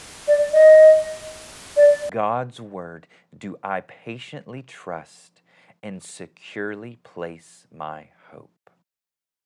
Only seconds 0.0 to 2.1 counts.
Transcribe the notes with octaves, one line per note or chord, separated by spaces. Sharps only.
D5
D#5
D5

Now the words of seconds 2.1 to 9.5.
God's word do I patiently trust and securely place my.